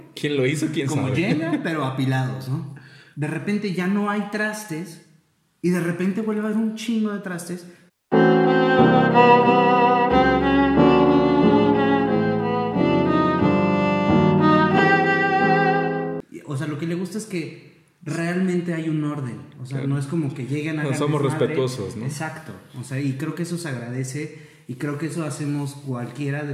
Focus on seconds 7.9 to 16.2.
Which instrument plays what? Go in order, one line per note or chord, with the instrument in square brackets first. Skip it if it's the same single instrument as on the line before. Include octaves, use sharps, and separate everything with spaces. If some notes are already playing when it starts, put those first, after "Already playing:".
[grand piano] E3 A3 C#4 F#4 A4 [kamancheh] C4
[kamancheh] C4
[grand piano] C3 E3 G3 A#3 D4
[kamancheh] B3
[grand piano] E3 G3 C4 [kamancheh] B3
[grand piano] C#2 C#3 F#3 [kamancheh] C4
[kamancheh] C#4
[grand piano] D3 F3 A#3 C#4 F#4 [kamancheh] D4
[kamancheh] D4
[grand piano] A2 F3 G#3
[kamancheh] C#4
[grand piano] A2 E3 G#3 [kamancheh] C4
[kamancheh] B3
[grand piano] F2 C#3 F#3 B3 E4 [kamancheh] D4
[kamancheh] D#4
[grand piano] G2 D3 F3 [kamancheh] D4
[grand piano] G2 D#3 F#3 A#3
[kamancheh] D#4
[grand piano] E3 G#3 C4 E4 A4 [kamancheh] G4
[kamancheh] G4
[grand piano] E3 G#3 C4